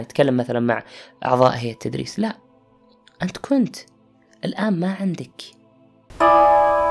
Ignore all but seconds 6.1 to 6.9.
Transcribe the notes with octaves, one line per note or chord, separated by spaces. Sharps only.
E4 D5 D#5 G#5